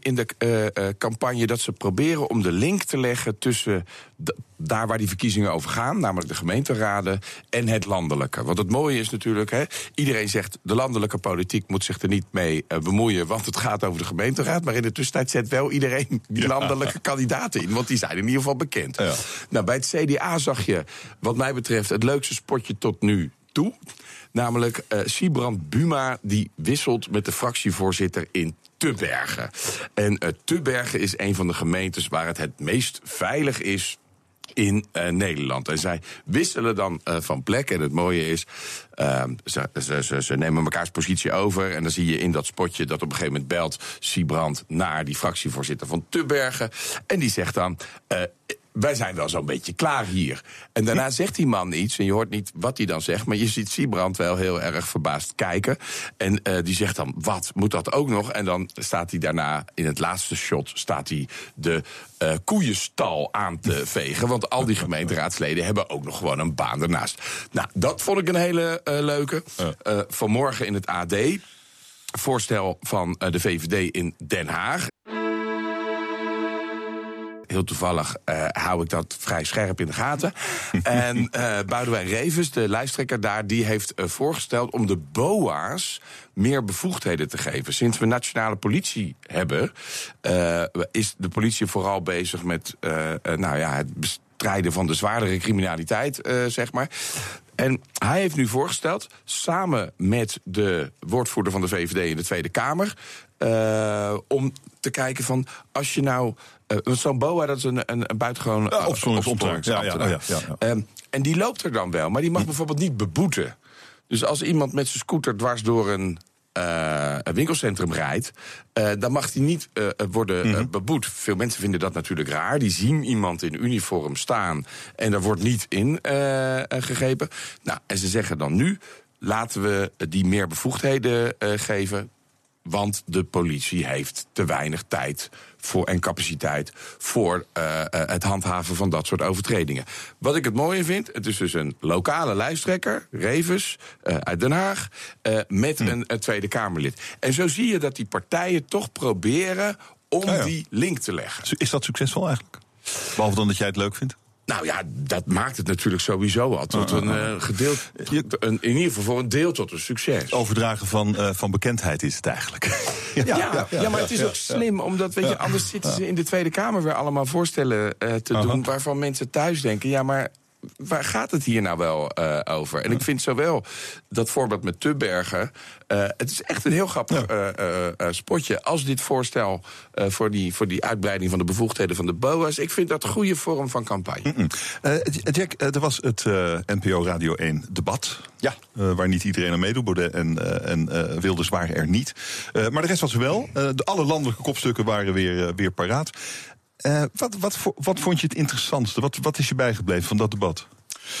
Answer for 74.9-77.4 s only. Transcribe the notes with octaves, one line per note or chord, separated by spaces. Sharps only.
A3 E4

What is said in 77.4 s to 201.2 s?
Heel toevallig uh, hou ik dat vrij scherp in de gaten. en uh, Boudewijn Revens, de lijsttrekker daar, die heeft uh, voorgesteld om de BOA's meer bevoegdheden te geven. Sinds we nationale politie hebben, is de politie vooral bezig met nou ja, het bestrijden van de zwaardere criminaliteit, zeg maar. En hij heeft nu voorgesteld, samen met de woordvoerder van de VVD in de Tweede Kamer, uh, om te kijken van als je nou. Uh, Zo'n BOA, dat is een, een, een buitengewoon. Ja, opsporingsambtenaar. Ja, ja, ja, ja, ja. Um, en die loopt er dan wel, maar die mag bijvoorbeeld niet beboeten. Dus als iemand met zijn scooter dwars door een uh, een winkelcentrum rijdt, uh, dan mag die niet uh, worden mm -hmm. beboet. Veel mensen vinden dat natuurlijk raar. Die zien iemand in uniform staan en daar wordt niet in gegrepen. Nou, en ze zeggen dan nu. Laten we die meer bevoegdheden geven. Want de politie heeft te weinig tijd voor, en capaciteit voor uh, het handhaven van dat soort overtredingen. Wat ik het mooie vind, het is dus een lokale lijsttrekker, Revens, uh, uit Den Haag, uh, met hm. een, een, Tweede Kamerlid. En zo zie je dat die partijen toch proberen om ja, ja. die link te leggen. Is dat succesvol eigenlijk? Behalve dan dat jij het leuk vindt? Nou ja, dat maakt het natuurlijk sowieso al tot een uh. Een, in ieder geval voor een deel tot een succes. Overdragen van, uh, van bekendheid is het eigenlijk. ja, ja, ja, ja, maar het is ook slim, omdat weet je, anders zitten ze in de Tweede Kamer weer allemaal voorstellen uh, te doen. waarvan mensen thuis denken: ja, maar waar gaat het hier nou wel uh, over? En ik vind zowel dat voorbeeld met Tubbergen. Uh, het is echt een heel grappig uh, spotje. Als dit voorstel voor, die, voor die uitbreiding van de bevoegdheden van de BOA's. Ik vind dat een goede vorm van campagne. Mm -mm. Jack, er was het NPO Radio 1 debat. Ja. waar niet iedereen aan meedoet. Baudet en, en Wilders waren er niet. maar de rest was er wel. de, alle landelijke kopstukken waren weer, weer paraat. Wat, wat, wat vond je het interessantste? Wat, wat is je bijgebleven van dat debat?